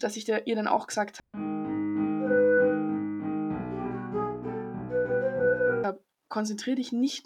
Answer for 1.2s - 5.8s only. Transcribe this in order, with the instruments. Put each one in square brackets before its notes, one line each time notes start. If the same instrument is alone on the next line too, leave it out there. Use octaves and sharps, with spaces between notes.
[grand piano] D#3 G#3
G#2
D#3 G#3
[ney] C5
[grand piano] G#2 [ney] B4
[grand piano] D#3 G#3
G#2
D#3 G#3
B1
[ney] G4
[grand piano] B2
G3
[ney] F#4
[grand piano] B1 [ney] G#4
[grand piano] B2 G3 [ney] A4
[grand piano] B1
[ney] B4
[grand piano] B2 G3 [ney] B4
[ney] C5
[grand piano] B1 [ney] B4
[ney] C5
B4
[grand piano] B2 G3 [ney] A#4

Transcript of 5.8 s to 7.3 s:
habe, konzentriere dich nicht